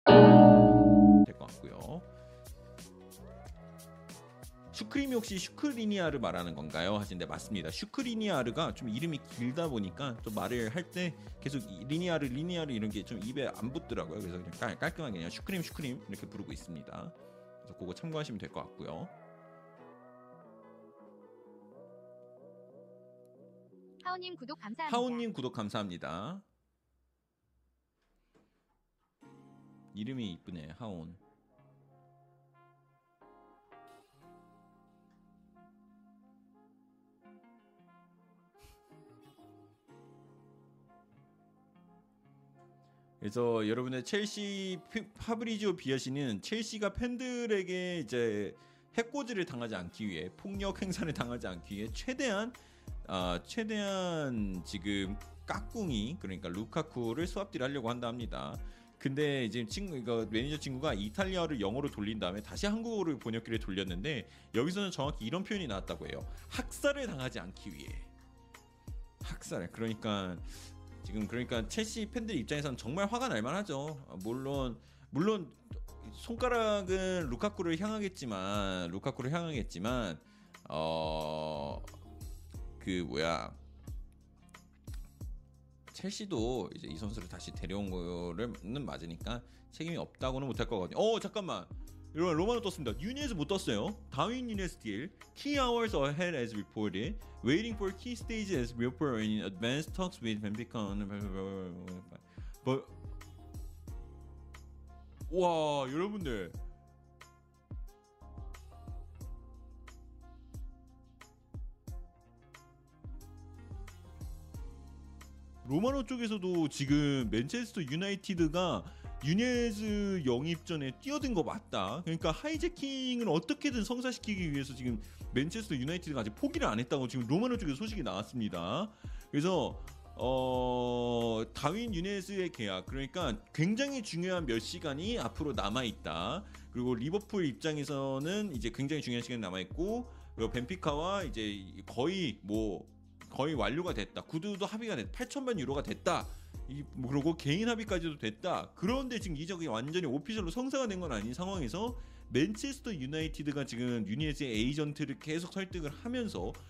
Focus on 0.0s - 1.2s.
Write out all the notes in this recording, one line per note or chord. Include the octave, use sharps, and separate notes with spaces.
B1 A#2 G#3 D4 D#4 F#5